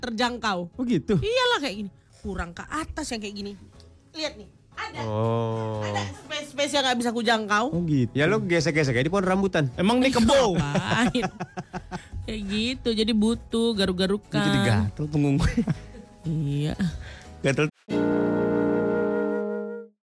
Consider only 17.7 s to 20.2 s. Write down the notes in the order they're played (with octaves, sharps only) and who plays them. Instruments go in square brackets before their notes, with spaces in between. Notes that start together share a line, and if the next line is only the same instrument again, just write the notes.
[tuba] A#1 [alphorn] G#3 [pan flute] D4 [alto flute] A#4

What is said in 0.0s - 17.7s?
terjangkau. Oh gitu. Iyalah kayak gini. Kurang ke atas yang kayak gini. Lihat nih. Ada. Oh. Ada space-space yang nggak bisa kujangkau. Oh gitu. Ya lo gesek-gesek kayak di pohon rambutan. Emang nih kebo. Ngapain? Kayak gitu, jadi butuh garuk-garukan. Jadi gatel punggung gue. Iya. gatel